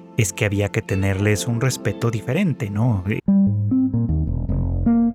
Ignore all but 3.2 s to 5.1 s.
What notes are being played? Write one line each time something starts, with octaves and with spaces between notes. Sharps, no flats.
G3
G#2
C4
A#2
D#2
E1
F1
A#3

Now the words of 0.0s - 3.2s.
es que había que tenerles un respeto diferente, ¿no?